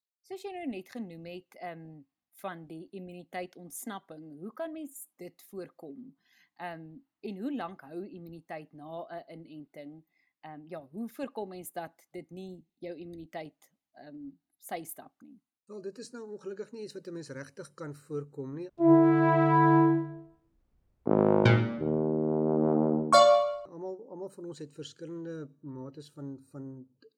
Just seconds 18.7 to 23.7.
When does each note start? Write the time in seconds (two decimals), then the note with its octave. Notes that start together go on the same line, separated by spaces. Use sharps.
18.81 D3 E4
21.06 G#1
21.45 A#2
21.79 D#2
23.13 D5 F5 C#6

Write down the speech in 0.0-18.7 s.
Soos jy nou net genoem het, ehm um, van die immuniteit ontsnapping, hoe kan mens dit voorkom? Ehm um, en hoe lank hou immuniteit na 'n inenting? Ehm um, ja, hoe voorkom mens dat dit nie jou immuniteit ehm um, sy stap nie? Wel, dit is nou ongelukkig nie iets wat 'n mens regtig kan voorkom nie.